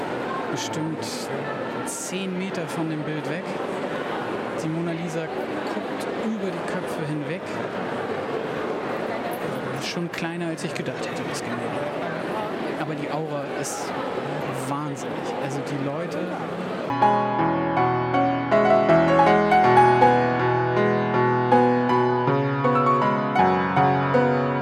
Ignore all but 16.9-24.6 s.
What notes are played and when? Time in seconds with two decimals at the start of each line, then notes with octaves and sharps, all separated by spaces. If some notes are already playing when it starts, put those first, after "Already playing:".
Already playing: B2 C#4 G#5 B5
17.01 G#3 G#5
17.39 E2
17.77 B2 F#5
18.14 C#4 F#5
18.51 G#3 E5
18.65 F#5
18.70 E5
18.89 E2 E5
19.08 C#5
19.19 G#5
19.26 G#3 F#5
19.51 F#5
19.64 B2
19.77 G#5
20.01 B3 G#5
20.39 B2
20.77 G#3
21.14 B2
21.52 B3 G#5
21.89 B2 B5
22.27 C#3
22.64 B3 C#6
22.75 E6
22.86 C#6
23.02 G#3 B5
23.35 F#5
23.39 F#2 G#5
23.76 C#3 F#5
24.14 B3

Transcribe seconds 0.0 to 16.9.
bestimmt 10 Meter von dem Bild weg. Die Mona Lisa guckt über die Köpfe hinweg. Schon kleiner, als ich gedacht hätte, das Gemälde. Aber die Aura ist wahnsinnig. Also die Leute